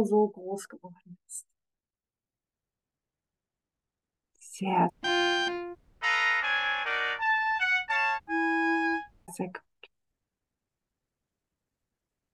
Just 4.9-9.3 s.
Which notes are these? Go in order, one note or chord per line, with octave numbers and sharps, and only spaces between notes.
F4 G5
A4 B4 D#5 F5 A#5
C4 D4 C#5 G#5
D4 D#4 F#4 A#4 D5
A5
F#5
C#5 F5 A5
E4 G#5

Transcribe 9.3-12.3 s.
sehr gut.